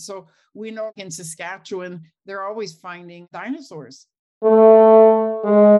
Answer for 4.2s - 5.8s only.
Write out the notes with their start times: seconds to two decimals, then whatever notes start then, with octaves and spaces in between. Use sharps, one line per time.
4.44 A3
5.44 G#3